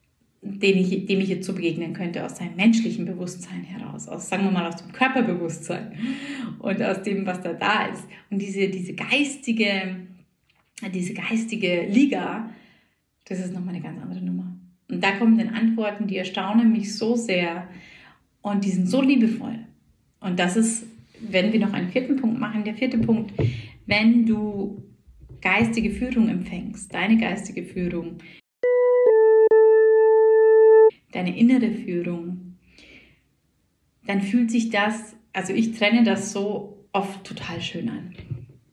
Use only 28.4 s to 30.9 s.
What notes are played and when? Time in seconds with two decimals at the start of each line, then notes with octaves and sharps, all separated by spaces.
28.63 B4
29.06 A4
29.51 A4